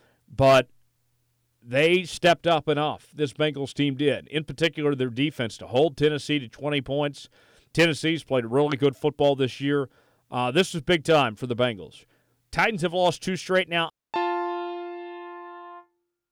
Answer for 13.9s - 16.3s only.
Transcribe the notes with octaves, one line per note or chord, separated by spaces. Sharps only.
F4 A5